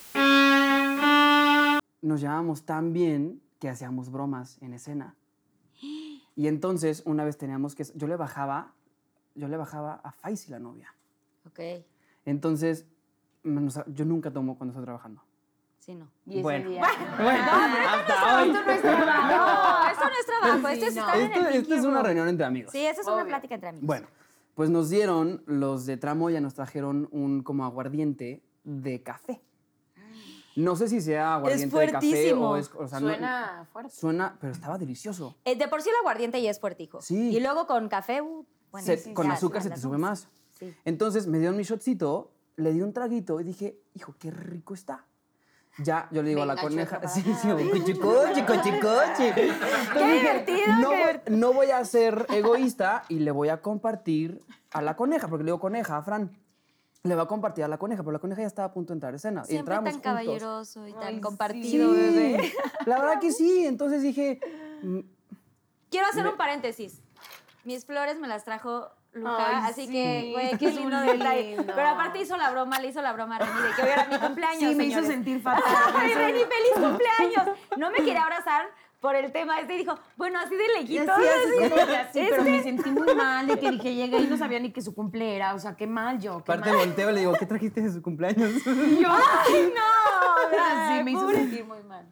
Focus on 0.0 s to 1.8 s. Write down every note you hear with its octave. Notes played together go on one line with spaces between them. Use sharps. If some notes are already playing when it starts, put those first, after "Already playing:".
C#4
D4